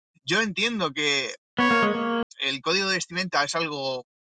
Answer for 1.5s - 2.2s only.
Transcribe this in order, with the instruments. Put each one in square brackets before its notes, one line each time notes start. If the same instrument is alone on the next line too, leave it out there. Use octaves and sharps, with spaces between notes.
[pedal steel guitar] B3 [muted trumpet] C#5
[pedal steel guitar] A#3
G#3
A#3